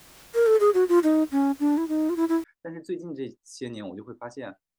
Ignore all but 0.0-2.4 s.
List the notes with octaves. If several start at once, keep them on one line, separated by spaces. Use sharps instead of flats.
A#4
A4
G#4
F#4
F4
D#4
C#4
D4
E4
D#4
F4
E4
E4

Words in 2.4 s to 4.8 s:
但是最近这些年，我就会发现，